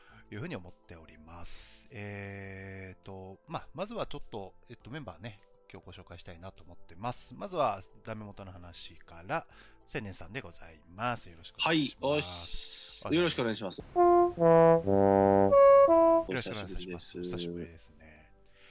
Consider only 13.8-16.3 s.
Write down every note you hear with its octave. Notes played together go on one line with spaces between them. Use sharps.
F4
E3
G2
C#5
E4